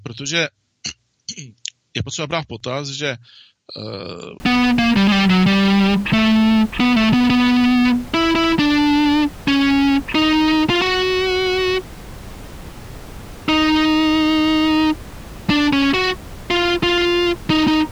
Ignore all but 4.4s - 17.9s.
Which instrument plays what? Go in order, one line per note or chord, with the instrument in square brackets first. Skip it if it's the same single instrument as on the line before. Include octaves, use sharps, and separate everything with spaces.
[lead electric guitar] B3
A#3
G3
G#3
G3
F#3
G3
A3
B3
A3
B3
B3
E4
E4
D4
C#4
D#4
F4
F#4
D#4
D4
C#4
F#4
F4
F4
D#4
D#4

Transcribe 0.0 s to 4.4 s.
protože je potřeba brát potaz, že uh,